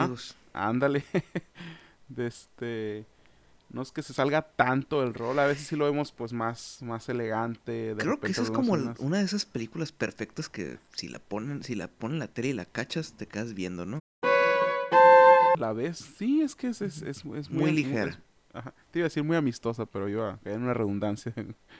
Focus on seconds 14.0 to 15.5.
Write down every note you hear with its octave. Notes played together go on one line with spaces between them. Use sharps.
B4 C#5
C5 A5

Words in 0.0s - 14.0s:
Amigos. ándale. de este... No es que se salga tanto del rol, a veces sí lo vemos pues más, más elegante. de Creo que esa es como una de esas películas perfectas que si la ponen, si la ponen en la tele y la cachas, te quedas viendo, ¿no?